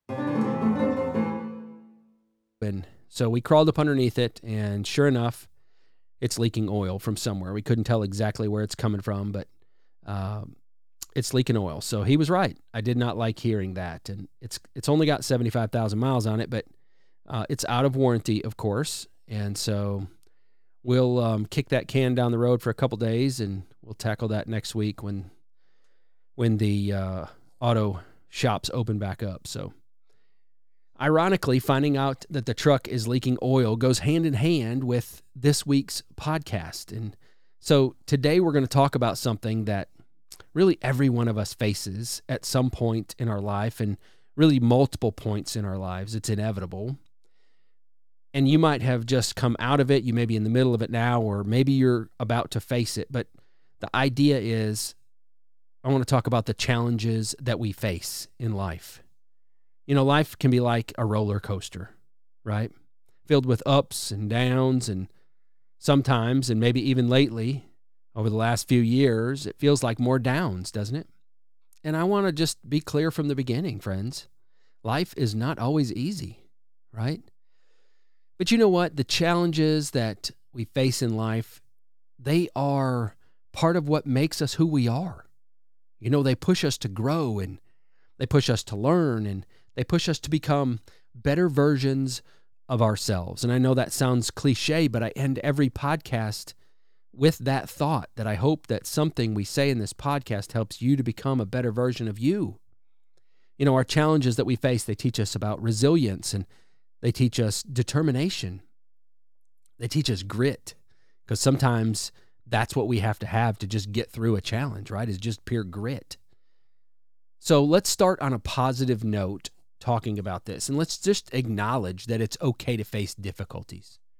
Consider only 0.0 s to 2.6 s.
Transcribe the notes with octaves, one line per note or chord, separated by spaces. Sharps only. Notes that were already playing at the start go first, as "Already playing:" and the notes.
C3
D4
E3
A3
E3 C4
E2 A3
D4
E2 C4
E2 C4
E3 A3